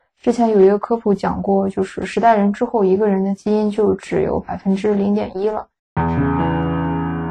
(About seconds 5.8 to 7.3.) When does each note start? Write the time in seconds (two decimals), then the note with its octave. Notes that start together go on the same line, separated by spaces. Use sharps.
5.97 E2
6.17 C#3
6.39 E3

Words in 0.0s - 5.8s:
之前有一个科普讲过，就是十代人之后，一个人的基因就只有百分之零点一了。